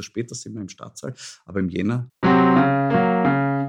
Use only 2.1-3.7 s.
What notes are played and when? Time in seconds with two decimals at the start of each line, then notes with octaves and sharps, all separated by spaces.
2.23 C3 F#3 C4
2.56 C#3
2.90 F#3 A#3
3.25 C#3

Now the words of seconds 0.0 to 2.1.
später sind wir im Stadtsaal, aber im Jänner